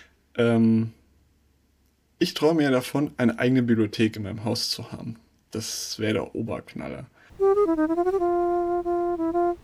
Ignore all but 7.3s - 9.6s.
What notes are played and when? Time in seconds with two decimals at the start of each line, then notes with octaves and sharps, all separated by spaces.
7.40 G4
7.55 G#4
7.67 E4
7.76 D#4
7.88 E4
7.96 F4
8.05 F#4
8.12 G4
8.20 F4
8.84 F4
9.18 E4
9.33 F4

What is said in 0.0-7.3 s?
Ähm, ich träume ja davon, eine eigene Bibliothek in meinem Haus zu haben. Das wäre der Oberknaller.